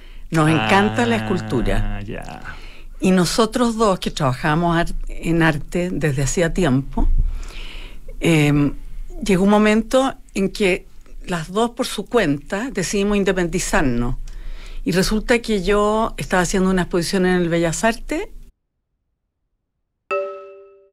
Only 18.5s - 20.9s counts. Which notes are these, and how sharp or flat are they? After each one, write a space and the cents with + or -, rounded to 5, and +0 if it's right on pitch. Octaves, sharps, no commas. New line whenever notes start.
G4 +10 D5 -30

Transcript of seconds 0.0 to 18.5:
Nos encanta la escultura. Ah, y nosotros dos, que trabajamos en arte desde hacía tiempo, Em, llegó un momento en que las dos por su cuenta decidimos independizarnos. Y resulta que yo estaba haciendo una exposición en el Bellas Artes